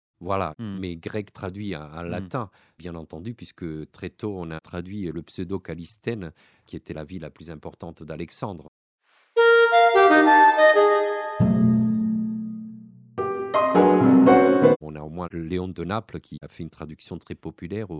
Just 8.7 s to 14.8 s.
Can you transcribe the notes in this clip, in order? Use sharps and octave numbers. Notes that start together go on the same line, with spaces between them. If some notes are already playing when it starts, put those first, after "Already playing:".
A#4
F5
G4
D#4
A5
D#5
G#4
B2 F#3 A3
G4
D#5 C6 D#6
F#3 D4 G#4 A#4 B4
C2 C3
C#4 F#4 C5 F#5
D#3 B3 B4 C5